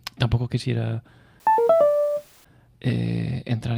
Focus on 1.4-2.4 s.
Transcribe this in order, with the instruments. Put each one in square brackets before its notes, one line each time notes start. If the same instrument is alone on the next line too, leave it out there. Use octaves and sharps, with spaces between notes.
[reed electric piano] A5
A#4
E5
D5